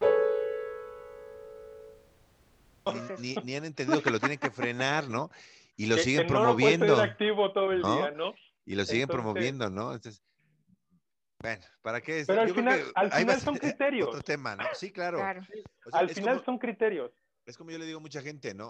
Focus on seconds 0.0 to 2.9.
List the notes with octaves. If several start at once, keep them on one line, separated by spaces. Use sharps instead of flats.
G#4 A4 B4 C#5